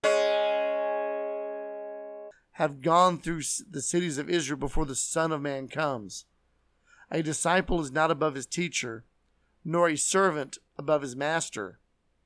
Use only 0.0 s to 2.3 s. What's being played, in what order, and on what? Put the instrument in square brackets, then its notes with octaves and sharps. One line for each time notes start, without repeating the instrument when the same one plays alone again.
[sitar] G#3 C#4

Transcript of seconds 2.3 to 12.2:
have gone through the cities of Israel before the Son of Man comes. A disciple is not above his teacher, nor a servant above his master.